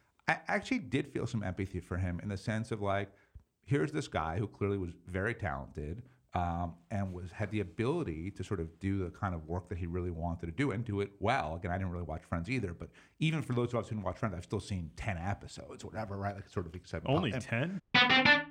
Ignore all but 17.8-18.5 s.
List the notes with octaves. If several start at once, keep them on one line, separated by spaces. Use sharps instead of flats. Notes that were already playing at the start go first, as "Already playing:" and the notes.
B3
C4
D4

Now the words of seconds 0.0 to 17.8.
I actually did feel some empathy for him in the sense of like, here's this guy who clearly was very talented um, and was had the ability to sort of do the kind of work that he really wanted to do and do it well. Again, I didn't really watch Friends either, but even for those of us who didn't watch Friends, I've still seen ten episodes, or whatever, right? Like sort of except Only 10?